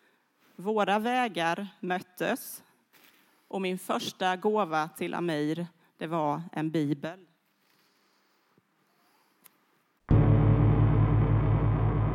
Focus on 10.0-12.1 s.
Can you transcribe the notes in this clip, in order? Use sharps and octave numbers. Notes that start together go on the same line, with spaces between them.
G#1 A2 D3